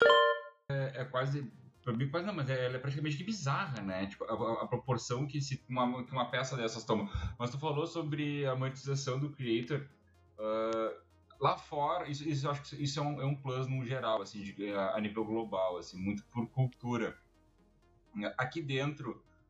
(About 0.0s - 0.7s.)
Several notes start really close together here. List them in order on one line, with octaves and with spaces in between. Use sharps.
A#4 D5 C6